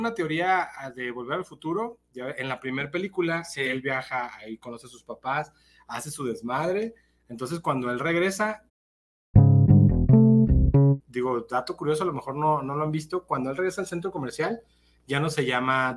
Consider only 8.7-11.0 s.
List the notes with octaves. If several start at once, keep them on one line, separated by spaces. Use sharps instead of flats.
G#2 C#3
G#2 D3 G3
E1
C3 A3
E1 C2
C#3